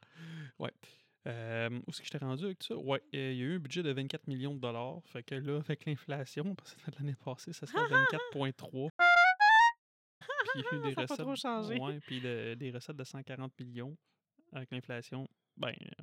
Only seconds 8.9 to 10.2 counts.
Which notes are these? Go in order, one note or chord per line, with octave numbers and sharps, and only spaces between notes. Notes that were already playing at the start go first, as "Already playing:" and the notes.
F5
F5
F#5
G#5
A5
A#5